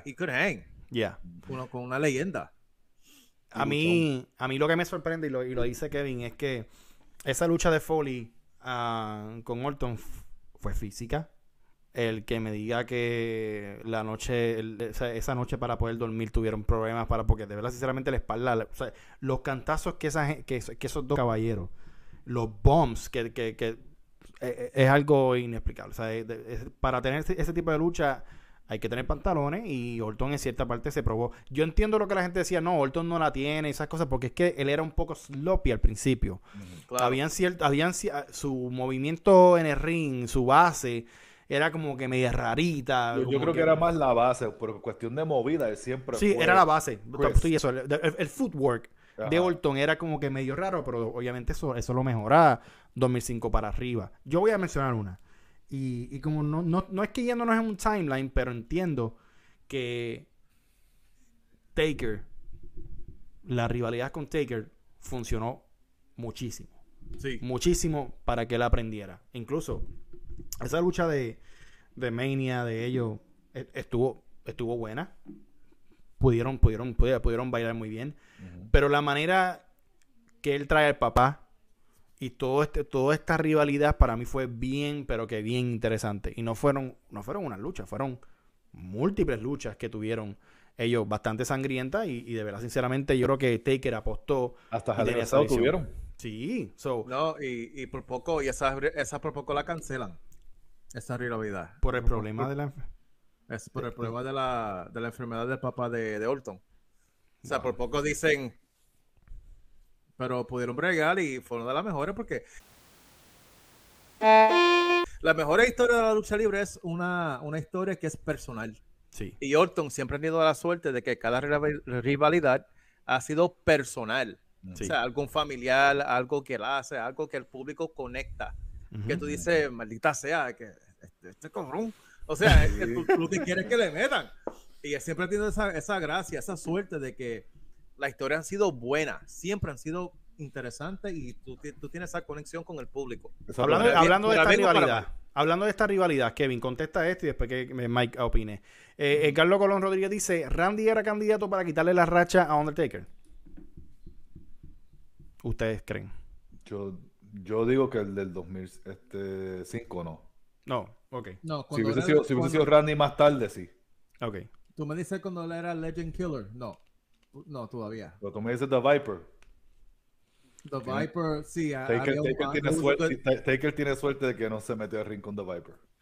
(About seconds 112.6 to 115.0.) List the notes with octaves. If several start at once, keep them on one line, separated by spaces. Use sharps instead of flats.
A3
F4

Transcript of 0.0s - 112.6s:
He could hang. Yeah. Uno, con una leyenda. A mí, a mí lo que me sorprende, y lo, y lo dice Kevin, es que esa lucha de Foley con Orton fue física. El que me diga que la noche, esa, noche para poder dormir tuvieron problemas para, porque de verdad, sinceramente, la espalda, los cantazos que, esa, que, esos dos caballeros, los bombs, que, e, e, es, algo inexplicable. para tener ese, tipo de lucha, hay que tener pantalones y Orton en cierta parte se probó. Yo entiendo lo que la gente decía, no, Orton no la tiene, esas cosas, porque es que él era un poco sloppy al principio. Habían cierto, habían su movimiento en el ring, su base, era como que media rarita. Yo, creo que, era más la base, por cuestión de movida, él siempre. Sí, era la base. eso, el, footwork de Orton era como que medio raro, pero obviamente eso, eso lo mejora 2005 para arriba. Yo voy a mencionar una. Y, como no, no, no es que yéndonos en un timeline, pero entiendo que Taker, la rivalidad con Taker funcionó muchísimo. Sí. Muchísimo para que él aprendiera. Incluso esa lucha de, de Mania de ellos e, estuvo, estuvo buena. Pudieron, pudieron, pudieron, bailar muy bien. Pero la manera que él trae al papá y todo este, toda esta rivalidad para mí fue bien, pero que bien interesante. Y no fueron, no fueron unas luchas, fueron múltiples luchas que tuvieron ellos bastante sangrientas. Y, de verdad, sinceramente, yo creo que Taker apostó. Hasta Jalezado tuvieron. Sí, no, y, por poco, y esa, esa por poco la cancelan. Esa rivalidad. Por el problema de la. Es por el problema de la, de la enfermedad del papá de, de Orton. O sea, por poco dicen, pero pudieron bregar y fue una de las mejores porque